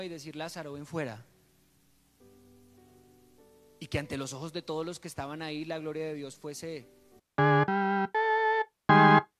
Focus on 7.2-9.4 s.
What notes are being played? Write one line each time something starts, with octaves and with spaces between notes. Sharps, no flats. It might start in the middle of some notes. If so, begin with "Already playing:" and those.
D3 G#4
G3
A4
D#3 G3 G#3 G#5 C6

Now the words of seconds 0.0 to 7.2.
y decir, Lázaro, ven fuera. Y que ante los ojos de todos los que estaban ahí la gloria de Dios fuese